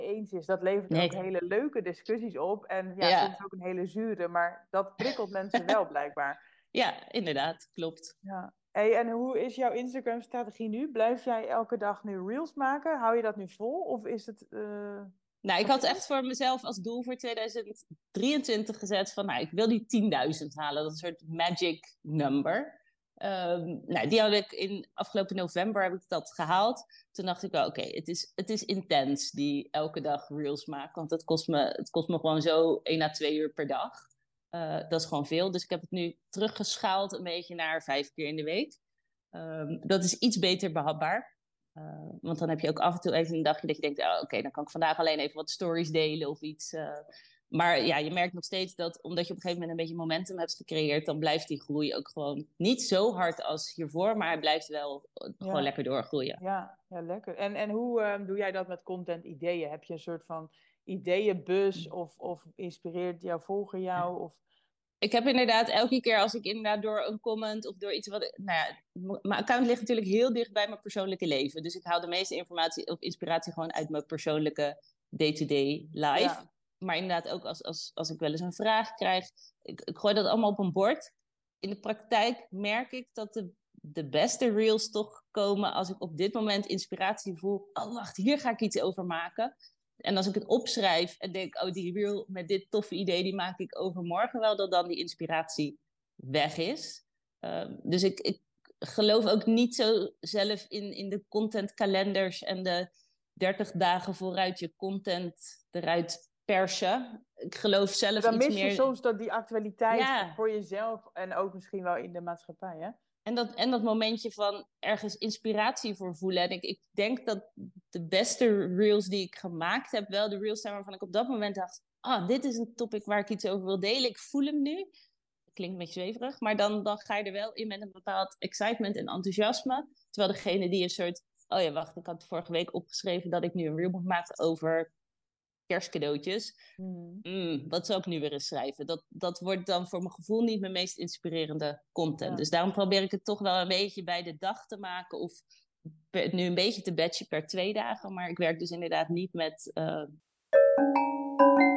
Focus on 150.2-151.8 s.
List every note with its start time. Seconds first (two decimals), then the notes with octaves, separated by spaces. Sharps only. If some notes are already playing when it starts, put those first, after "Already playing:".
150.53 A#4 C#5 D#5
150.78 C#4 D4
150.95 G#5 A#5
151.39 C#4 D4 C#5 B5
151.57 C#4 E4 F#5